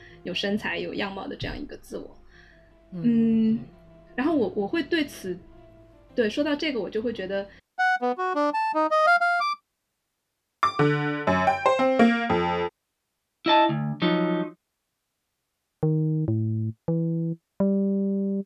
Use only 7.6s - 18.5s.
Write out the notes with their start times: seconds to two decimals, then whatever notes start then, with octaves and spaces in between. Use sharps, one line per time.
7.79 F#5
8.02 B3
8.18 F#4
8.35 D4
8.54 A5
8.74 D#4
8.91 D#5
9.07 F5
9.21 F5
9.40 D6
10.63 D6
10.79 D3
11.27 F#2
11.47 G5
11.66 C5
11.79 C4
11.99 A#3
12.30 F2
13.46 E4 D#5 A5
13.69 D2
14.02 F3 F#3 D#4
15.83 D#3
16.28 A2
16.88 E3
17.60 G3